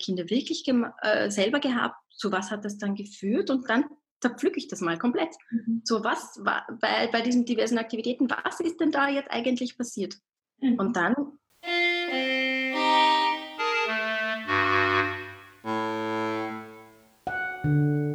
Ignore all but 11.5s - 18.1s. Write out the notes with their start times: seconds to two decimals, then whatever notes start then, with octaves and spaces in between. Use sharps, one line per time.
11.65 F4
12.10 C4
12.73 D#4 G4
13.58 G#4 A#4 A5
13.87 A3
14.47 G2 F#4
15.65 A2
17.27 F#5
17.64 D3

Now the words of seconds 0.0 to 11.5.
Kinder wirklich äh, selber gehabt? Zu was hat das dann geführt? Und dann zerpflücke ich das mal komplett. Mhm. So, was war bei, bei diesen diversen Aktivitäten, was ist denn da jetzt eigentlich passiert? Mhm. Und dann